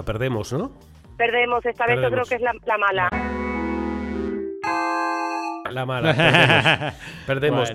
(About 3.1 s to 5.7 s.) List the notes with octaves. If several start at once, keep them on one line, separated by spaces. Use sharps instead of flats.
D2 G#3 B3 F#4
E4 G#5 A#5
E4 G4
E4 G#4 C5 F5 G#5 A5 D6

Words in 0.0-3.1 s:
Perdemos, ¿no? Perdemos, esta vez yo creo que es la, la mala.